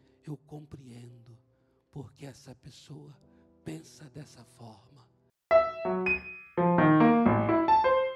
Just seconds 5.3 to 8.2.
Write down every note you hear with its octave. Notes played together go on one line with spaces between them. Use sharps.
E5
F#3
D#7
F3
D#3
A#3
A1
E4
A5
C5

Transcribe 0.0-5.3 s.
eu compreendo porque essa pessoa pensa dessa forma,